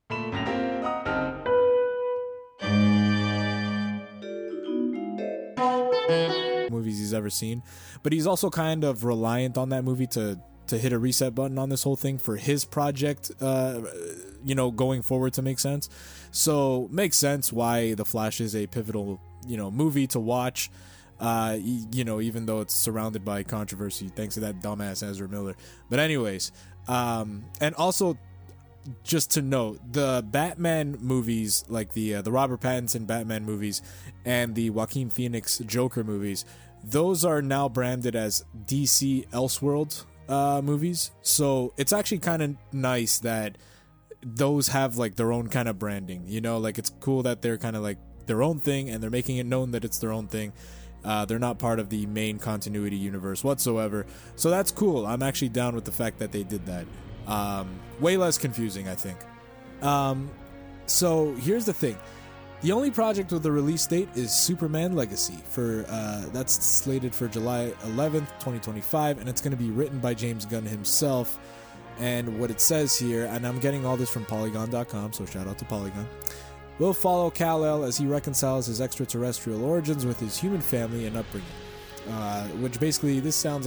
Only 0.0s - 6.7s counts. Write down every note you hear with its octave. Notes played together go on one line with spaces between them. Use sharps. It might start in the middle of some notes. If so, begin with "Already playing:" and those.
A#2 A3 B5 E7
F#2 A2 A#6 F7
A#3 C4 F4 G4 A#4
D#5 F#5 A#5 D#6
F#1 C4 D#4 G4 A5 F6
B4
G#2 D5 G6
F4 G4 A4 D5
D#4 E4 F#4 D5
B3 D#4 E4 F#4
G#3 E4 F5
G4 A4 C5 C#5 D#5 E5
B3
A4
E3
F#4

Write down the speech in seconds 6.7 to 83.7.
movies he's ever seen. But he's also kind of reliant on that movie to to hit a reset button on this whole thing for his project, uh, you know, going forward to make sense. So makes sense why The Flash is a pivotal, you know, movie to watch. Uh, you know, even though it's surrounded by controversy thanks to that dumbass Ezra Miller. But anyways, um, and also just to note, the Batman movies, like the uh, the Robert Pattinson Batman movies and the Joaquin Phoenix Joker movies, those are now branded as DC Elseworld uh, movies. So it's actually kind of nice that those have like their own kind of branding. You know, like it's cool that they're kind of like their own thing and they're making it known that it's their own thing. Uh, they're not part of the main continuity universe whatsoever. So that's cool. I'm actually down with the fact that they did that. Um, way less confusing, I think. Um, so here's the thing. The only project with a release date is Superman Legacy for uh, that's slated for July 11th, 2025, and it's going to be written by James Gunn himself. And what it says here, and I'm getting all this from Polygon.com, so shout out to Polygon. We'll follow Kal-El as he reconciles his extraterrestrial origins with his human family and upbringing. Uh, which basically, this sounds